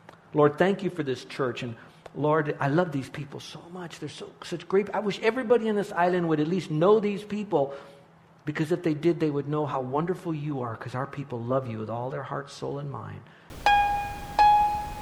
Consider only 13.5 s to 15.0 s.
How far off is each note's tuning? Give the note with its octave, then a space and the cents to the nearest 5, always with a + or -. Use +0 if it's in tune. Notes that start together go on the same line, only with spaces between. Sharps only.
G#5 -25
G#5 +10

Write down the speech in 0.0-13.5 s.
Lord, thank you for this church. And Lord, I love these people so much. They're so such great. I wish everybody on this island would at least know these people because if they did, they would know how wonderful you are because our people love you with all their heart, soul, and mind.